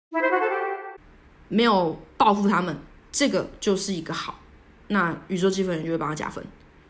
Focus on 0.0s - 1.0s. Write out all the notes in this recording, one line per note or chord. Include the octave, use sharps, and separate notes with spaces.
E4
C5
F#4
A4
G4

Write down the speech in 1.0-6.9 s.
没有报复他们，这个就是一个好。那宇宙积分人就会帮他加分。